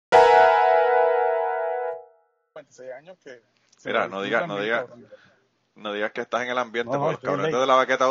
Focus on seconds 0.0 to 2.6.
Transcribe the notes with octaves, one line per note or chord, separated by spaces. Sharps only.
A#4 B4 E5 F#5 G#5 A#5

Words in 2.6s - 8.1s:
26 años que... Mira, no diga- disfrutan no bien, diga- cabrón. No digas que estás en el ambiente, No, porque los en cabrones de la baqueta,